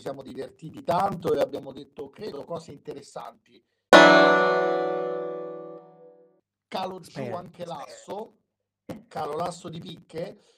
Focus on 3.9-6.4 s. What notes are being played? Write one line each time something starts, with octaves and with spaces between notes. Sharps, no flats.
E3 F#3 D4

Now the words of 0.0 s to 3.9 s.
siamo divertiti tanto e abbiamo detto, credo, cose interessanti.